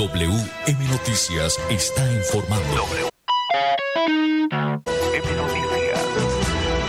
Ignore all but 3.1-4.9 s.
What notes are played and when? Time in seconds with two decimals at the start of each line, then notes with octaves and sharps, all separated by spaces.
3.30 B5
3.51 C#5 F5
3.79 C#5
3.96 E4
4.08 D#4
4.52 D2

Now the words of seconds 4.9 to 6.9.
WM Noticias.